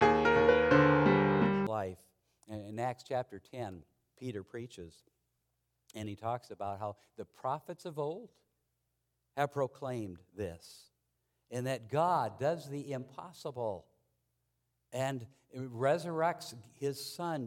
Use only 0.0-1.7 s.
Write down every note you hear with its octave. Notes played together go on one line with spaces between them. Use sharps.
D#2 G#4
A#4
D#2
B4
D3 C5
G3
G3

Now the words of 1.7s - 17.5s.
life. And in Acts chapter 10, Peter preaches, and he talks about how the prophets of old have proclaimed this, and that God does the impossible and resurrects his son,